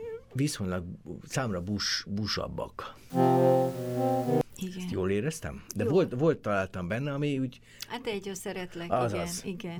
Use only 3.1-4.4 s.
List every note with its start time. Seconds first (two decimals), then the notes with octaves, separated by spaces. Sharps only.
3.13 C3 F3 C4
3.40 C4
3.68 B2
3.95 C4
4.23 C3 D#3 B3